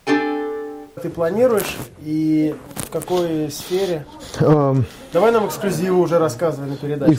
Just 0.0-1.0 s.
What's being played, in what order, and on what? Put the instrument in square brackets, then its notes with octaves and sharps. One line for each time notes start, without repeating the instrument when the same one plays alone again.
[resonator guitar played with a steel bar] C4 D4 G4 A4 G#5